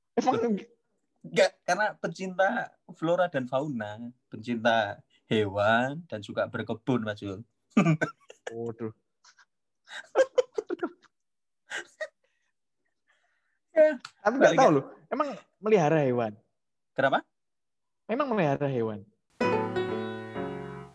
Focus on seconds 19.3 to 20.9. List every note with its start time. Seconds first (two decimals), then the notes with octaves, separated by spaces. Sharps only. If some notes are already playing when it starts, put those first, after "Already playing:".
19.40 A2 F#3 B3 B4
19.52 A4
19.76 F#4
19.88 A2 A3
20.35 C#2 C#3 F#3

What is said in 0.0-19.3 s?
Emang Enggak, karena pencinta flora dan fauna, pencinta hewan dan juga berkebun, Mas Jul. Waduh. Ya. Tapi nggak tahu loh. Emang melihara hewan? Kenapa? Memang melihara hewan?